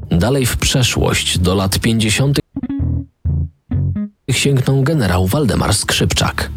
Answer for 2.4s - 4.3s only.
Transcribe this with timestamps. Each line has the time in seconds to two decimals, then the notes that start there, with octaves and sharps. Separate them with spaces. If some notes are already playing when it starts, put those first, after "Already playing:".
2.56 C#4
2.63 B3
2.69 C#4
2.79 E2 B2
3.25 E2 C#3
3.71 F#2 C#3 B3
3.96 G#3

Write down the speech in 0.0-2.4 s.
Dalej w przeszłość, do lat 50.